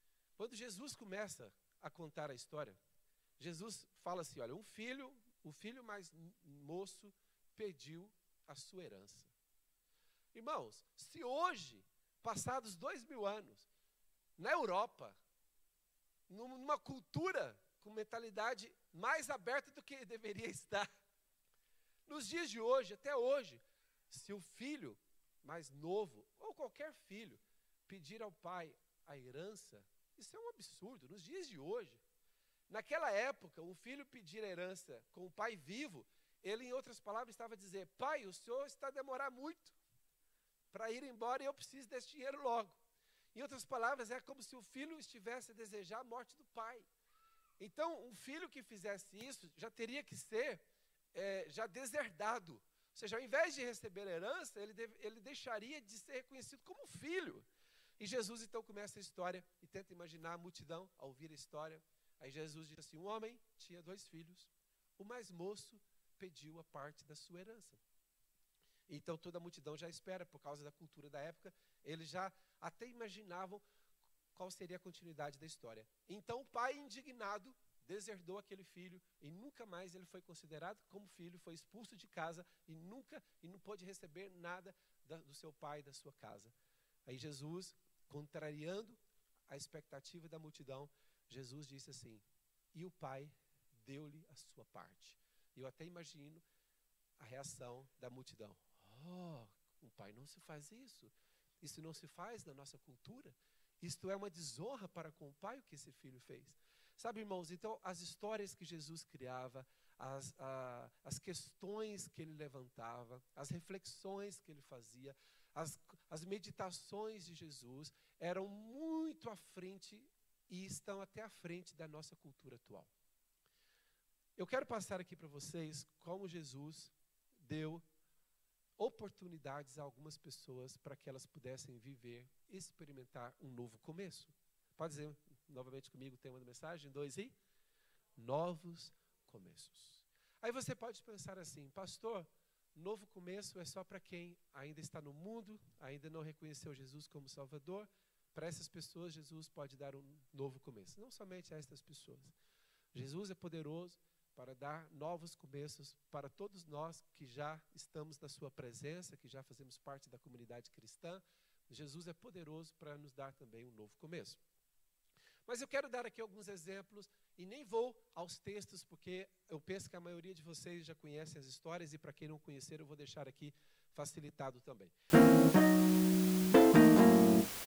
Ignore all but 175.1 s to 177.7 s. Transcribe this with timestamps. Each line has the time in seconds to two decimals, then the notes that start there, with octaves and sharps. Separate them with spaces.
175.13 D#3 E3 A#3 C4 C#4
175.54 F#3 D#4 D#5
176.54 C4 E4 A4 C5 F5
176.73 E3 A3 A#3 D#4
176.96 F#2 A2 A#3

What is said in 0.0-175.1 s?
quando Jesus começa a contar a história, Jesus fala assim: olha, um filho, o filho mais moço pediu a sua herança. Irmãos, se hoje, passados dois mil anos, na Europa, numa cultura com mentalidade mais aberta do que deveria estar, nos dias de hoje, até hoje, se o filho mais novo, ou qualquer filho, pedir ao pai a herança, isso é um absurdo. Nos dias de hoje, naquela época, um filho pedir a herança com o pai vivo, ele, em outras palavras, estava a dizer: Pai, o senhor está a demorar muito para ir embora e eu preciso desse dinheiro logo. Em outras palavras, é como se o filho estivesse a desejar a morte do pai. Então, um filho que fizesse isso já teria que ser é, já deserdado. Ou seja, ao invés de receber a herança, ele, deve, ele deixaria de ser reconhecido como filho. E Jesus então começa a história e tenta imaginar a multidão ao ouvir a história. Aí Jesus diz assim: Um homem tinha dois filhos. O mais moço pediu a parte da sua herança. Então toda a multidão já espera, por causa da cultura da época, eles já até imaginavam qual seria a continuidade da história. Então o pai, indignado, deserdou aquele filho e nunca mais ele foi considerado como filho, foi expulso de casa e nunca e não pôde receber nada da, do seu pai da sua casa. Aí Jesus contrariando a expectativa da multidão, Jesus disse assim: E o pai deu-lhe a sua parte. Eu até imagino a reação da multidão. Oh, o pai não se faz isso. Isso não se faz na nossa cultura. Isto é uma desonra para com o pai o que esse filho fez. Sabe, irmãos, então as histórias que Jesus criava, as, a, as questões que ele levantava, as reflexões que ele fazia, as, as meditações de Jesus eram muito à frente e estão até à frente da nossa cultura atual. Eu quero passar aqui para vocês como Jesus deu oportunidades a algumas pessoas para que elas pudessem viver, experimentar um novo começo. Pode dizer novamente comigo o tema da mensagem? Dois e? Novos começos. Aí você pode pensar assim, pastor, Novo começo é só para quem ainda está no mundo, ainda não reconheceu Jesus como Salvador. Para essas pessoas, Jesus pode dar um novo começo. Não somente a estas pessoas. Jesus é poderoso para dar novos começos para todos nós que já estamos na Sua presença, que já fazemos parte da comunidade cristã. Jesus é poderoso para nos dar também um novo começo. Mas eu quero dar aqui alguns exemplos e nem vou aos textos, porque eu penso que a maioria de vocês já conhece as histórias e para quem não conhecer, eu vou deixar aqui facilitado também.